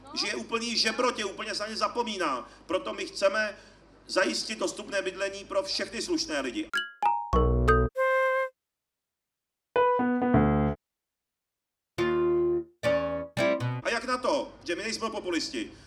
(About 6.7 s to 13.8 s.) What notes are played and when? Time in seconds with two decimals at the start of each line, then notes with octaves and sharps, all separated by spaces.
6.74 F6 G#6 F#7
7.03 G#5 A#5
7.33 B1 A#4 C#6
7.68 A4 D#6 G6
7.96 C5
9.76 B4
9.99 B3
10.22 B3
10.34 D2
11.98 D#2 F4
12.83 E2 C#4 D5
13.37 G3 C4 E4
13.60 B2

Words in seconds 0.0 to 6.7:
Že je úplný žebrotě, úplně se na ně zapomíná. Proto my chceme zajistit dostupné bydlení pro všechny slušné lidi.